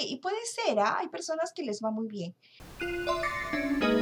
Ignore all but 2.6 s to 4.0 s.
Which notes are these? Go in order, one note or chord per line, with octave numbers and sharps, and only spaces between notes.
F4 F#6 D#7
D5 E5 C6
D6 A6 A#6 C7 C#7
C#4 D4 E5
G#3 A#3 D#4 G#4 B4 D#5